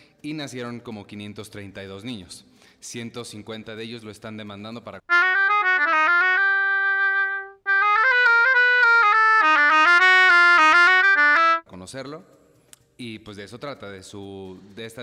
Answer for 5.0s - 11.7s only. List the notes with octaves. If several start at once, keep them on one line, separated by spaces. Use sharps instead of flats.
F4
F#4
G4
G#4
F#4
D4
E4
D#4
F4
F#4
G4
G4
G#4
A4
C5
B4
A#4
C5
B4
A#4
G#4
A4
D#4
D4
D#4
F4
F#4
F4
D#4
F4
F#4
G4
D4
E4